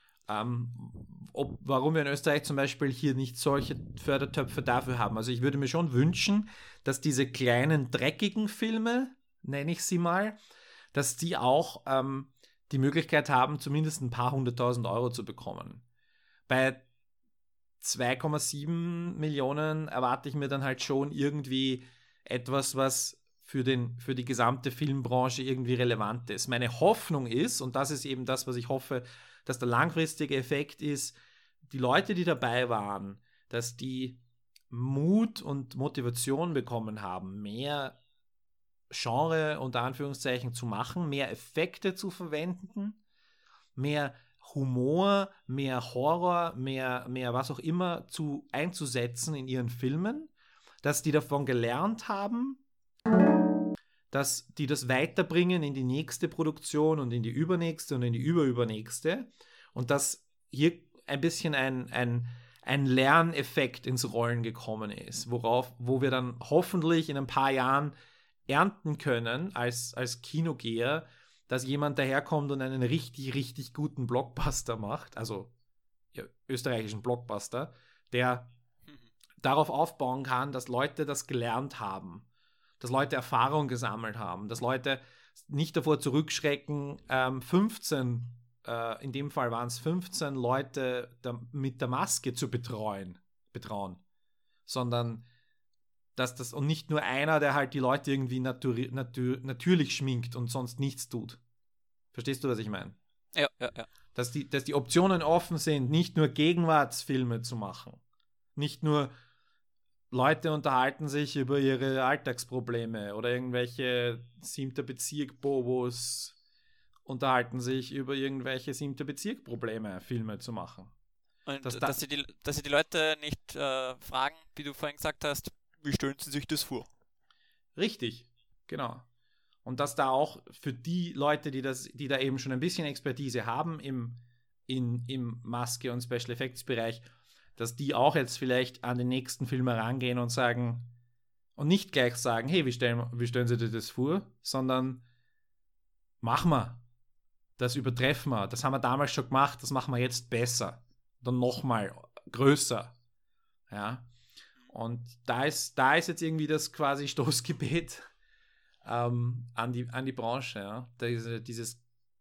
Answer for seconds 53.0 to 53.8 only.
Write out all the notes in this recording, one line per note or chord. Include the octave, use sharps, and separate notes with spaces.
A3
F#3
D4
D#4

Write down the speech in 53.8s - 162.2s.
dass die das weiterbringen in die nächste Produktion und in die übernächste und in die überübernächste und dass hier ein bisschen ein, ein, ein Lerneffekt ins Rollen gekommen ist, worauf, wo wir dann hoffentlich in ein paar Jahren ernten können als, als Kinogeher, dass jemand daherkommt und einen richtig, richtig guten Blockbuster macht, also ja, österreichischen Blockbuster, der mhm. darauf aufbauen kann, dass Leute das gelernt haben, dass Leute Erfahrung gesammelt haben, dass Leute nicht davor zurückschrecken, ähm, 15 äh, in dem Fall waren es 15 Leute der, mit der Maske zu betreuen, betrauen, sondern dass das und nicht nur einer, der halt die Leute irgendwie natür, natür, natürlich schminkt und sonst nichts tut. Verstehst du, was ich meine? Ja, ja, ja. Dass die, dass die Optionen offen sind, nicht nur Gegenwartsfilme zu machen, nicht nur Leute unterhalten sich über ihre Alltagsprobleme oder irgendwelche siebter Bezirk Bobos unterhalten sich über irgendwelche siebte Bezirk-Probleme, Filme zu machen. Und dass, dass, sie, die, dass sie die Leute nicht äh, fragen, wie du vorhin gesagt hast, wie stellen sie sich das vor? Richtig, genau. Und dass da auch für die Leute, die, das, die da eben schon ein bisschen Expertise haben im, in, im Maske- und Special Effects-Bereich, dass die auch jetzt vielleicht an den nächsten Film herangehen und sagen, und nicht gleich sagen, hey, wie stellen, wie stellen Sie dir das vor, sondern mach mal, das übertreffen wir. Das haben wir damals schon gemacht, das machen wir jetzt besser. Dann nochmal größer. Ja. Und da ist, da ist jetzt irgendwie das quasi Stoßgebet ähm, an, die, an die Branche, ja. Diese, dieses